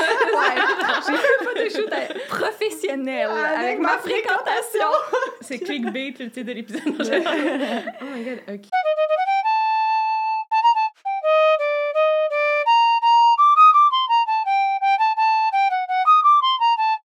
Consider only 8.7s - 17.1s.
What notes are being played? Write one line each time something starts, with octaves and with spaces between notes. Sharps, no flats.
F#5
D#5
D#5
D#5
F#5
G5
A5
A5
A#5
A5
G5
D#5
D5
D#5
D5
A#5
A#5
D6
D#6
D6
C6
A#5
A5
G5
G5
A5
A5
G5
F#5
F#5
D#6
D6
C6
A#5
A5